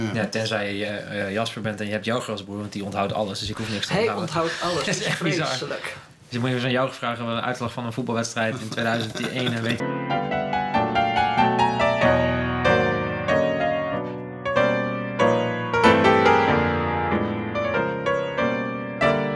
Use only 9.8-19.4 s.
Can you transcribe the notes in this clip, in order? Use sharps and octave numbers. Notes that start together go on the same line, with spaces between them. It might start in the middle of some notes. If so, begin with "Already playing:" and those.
Already playing: C#3 F3 A3 C4 D#4 B4
D3 G3 B3 F5 G5
E5 F#5
F#5 G#5
A#2 F#3 A3 D4 G5 A5
F5 G5
F#5 G#5
B2 F#3 A3 G5 A5
G#5 A#5
D5 E5
E2 B2 F#3 C#5 D#5
G#2 D#3 F#3 A#3 C5 D5
D3 F#3 A#3 C#4 C#5 D#5
D#5 F5
B2 F#3 B3 D4
C#5
B2 G3 A#3 C#4 C5 D5
A#2 F3 A#3 D#4 B4 C#5
A#4
G2 E3 A3 C4 A4 B4
G4 A4
G#4 A#4
F2 D3 F3 A#3
A2 F3 G#3 B3 D4
D5
C#5
C#3 F3 G#3 A#4 C5
B4 C#5
B2 G3 A#3 C#4 C5 D5
D3 G3 A#3 D5 E5